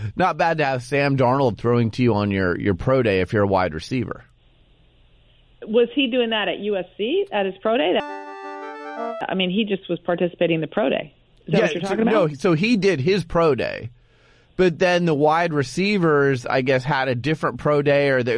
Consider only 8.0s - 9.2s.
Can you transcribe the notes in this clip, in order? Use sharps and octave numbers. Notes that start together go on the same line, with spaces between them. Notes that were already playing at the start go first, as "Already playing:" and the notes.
Already playing: D4 A5
G4
G4
D4
A4 G5
D4 A5
G5
A#3 E5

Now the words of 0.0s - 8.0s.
not bad to have Sam Darnold throwing to you on your your pro day if you're a wide receiver. Was he doing that at USC at his pro day?